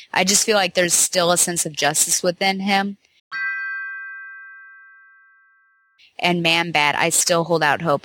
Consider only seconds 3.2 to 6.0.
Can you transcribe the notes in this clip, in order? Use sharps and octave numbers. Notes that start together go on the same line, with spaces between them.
C#6 E6 G6 A#6 B6 D#7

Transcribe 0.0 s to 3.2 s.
I just feel like there's still a sense of justice within him.